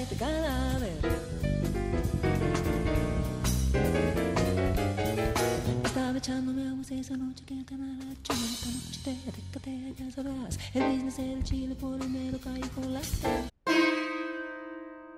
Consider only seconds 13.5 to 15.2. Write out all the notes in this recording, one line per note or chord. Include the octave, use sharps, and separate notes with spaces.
D#4 E4 C5